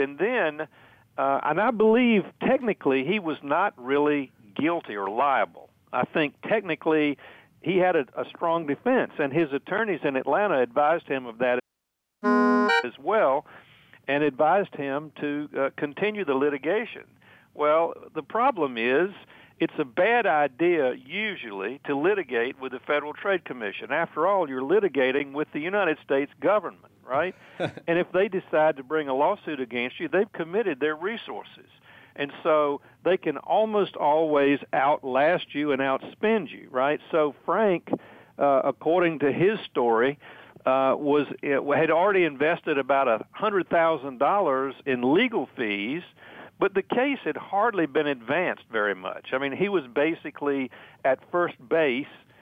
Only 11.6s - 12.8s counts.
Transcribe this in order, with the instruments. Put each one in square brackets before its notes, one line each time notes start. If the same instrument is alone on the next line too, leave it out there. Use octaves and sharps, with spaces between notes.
[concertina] G#3 [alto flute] B3
[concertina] A#4 G5 F#6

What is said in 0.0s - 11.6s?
And then uh, and I believe technically he was not really guilty or liable. I think technically he had a, a strong defense, and his attorneys in Atlanta advised him of that